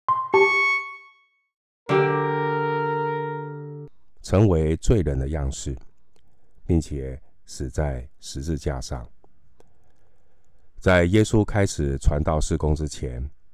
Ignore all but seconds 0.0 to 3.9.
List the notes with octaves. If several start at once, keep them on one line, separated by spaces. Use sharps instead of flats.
C6
G4 A5 C#6
D3 G4 A#4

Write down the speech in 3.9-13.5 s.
成为罪人的样式，并且死在十字架上。在耶稣开始传道事工之前，